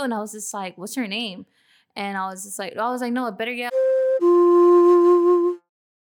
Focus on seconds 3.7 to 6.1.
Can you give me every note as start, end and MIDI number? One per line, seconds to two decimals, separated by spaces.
3.71 4.17 72
4.21 5.46 65